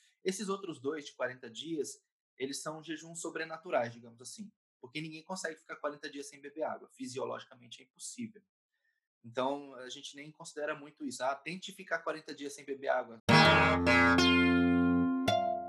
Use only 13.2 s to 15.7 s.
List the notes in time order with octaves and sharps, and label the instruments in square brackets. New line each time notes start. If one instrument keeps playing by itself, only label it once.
[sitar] A#2 D#3 G#3 [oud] A#3
[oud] F2
[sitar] A#2
F4
[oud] F5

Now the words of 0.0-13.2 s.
Esses outros dois, de 40 dias, eles são jejuns sobrenaturais, digamos assim, porque ninguém consegue ficar 40 dias sem beber água, fisiologicamente é impossível. Então, a gente nem considera muito isso. Ah, tente ficar 40 dias sem beber água.